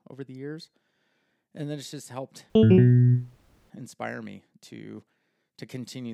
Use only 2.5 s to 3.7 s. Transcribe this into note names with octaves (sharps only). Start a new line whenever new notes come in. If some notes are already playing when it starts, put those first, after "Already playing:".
A3
A2
F#3
B2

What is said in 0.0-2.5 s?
over the years. And then it's just helped